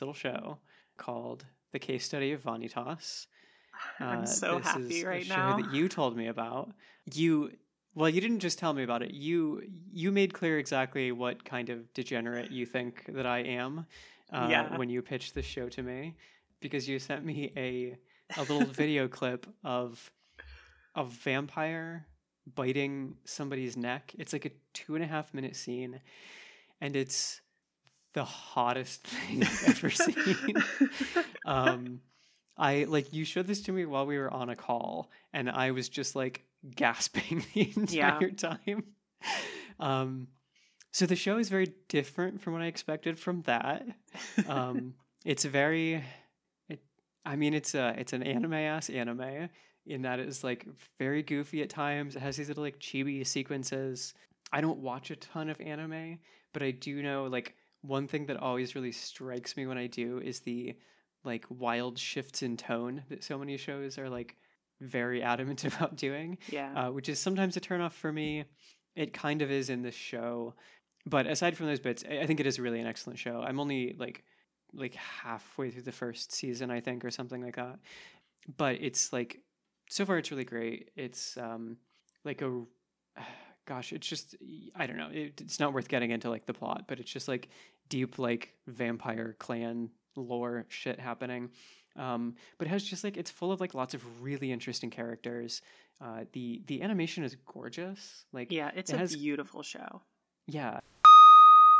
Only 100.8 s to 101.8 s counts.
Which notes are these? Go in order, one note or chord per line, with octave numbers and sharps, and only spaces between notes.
D#6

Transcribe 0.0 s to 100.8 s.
little show called The Case Study of Vanitas. I'm Uh, so happy right now. that you told me about. You well, you didn't just tell me about it. You you made clear exactly what kind of degenerate you think that I am uh, Yeah. when you pitched this show to me, because you sent me a a little video clip of a vampire biting somebody's neck. It's like a two and a half minute scene, and it's the hottest thing I've ever seen um i like you showed this to me while we were on a call and i was just like gasping the Yeah. entire time um so the show is very different from what i expected from that um it's very it, i mean it's a it's an anime ass anime in that it's like very goofy at times it has these little like chibi sequences i don't watch a ton of anime but i do know like one thing that always really strikes me when i do is the like wild shifts in tone that so many shows are like very adamant about doing yeah. uh, which is sometimes a turnoff for me. It kind of is in this show, but aside from those bits, I I think it is really an excellent show. I'm only like like halfway through the first season, I think, or something like that. But it's like so far, it's really great. It's um like a gosh, it's just I don't know. It, it's not worth getting into like the plot, but it's just like deep like vampire clan lore shit happening. Um, but it has just like it's full of like lots of really interesting characters. Uh, the the animation is gorgeous. Like Yeah, it's it a has beautiful show. yeah,